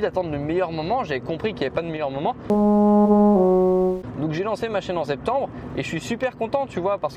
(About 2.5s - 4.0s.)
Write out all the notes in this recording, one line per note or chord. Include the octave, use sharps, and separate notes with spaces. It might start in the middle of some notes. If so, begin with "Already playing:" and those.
Already playing: G#3
G#3
F#3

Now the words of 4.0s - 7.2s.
Donc j'ai lancé ma chaîne en septembre et je suis super content, tu vois, parce